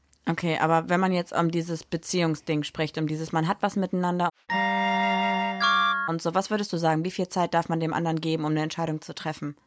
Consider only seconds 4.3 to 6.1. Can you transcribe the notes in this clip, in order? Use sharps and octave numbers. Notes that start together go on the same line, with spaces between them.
G3 F5 A#5 A#6
C#6 D6 F6 G#6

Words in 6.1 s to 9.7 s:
und so, was würdest du sagen, wie viel Zeit darf man dem anderen geben, um eine Entscheidung zu treffen?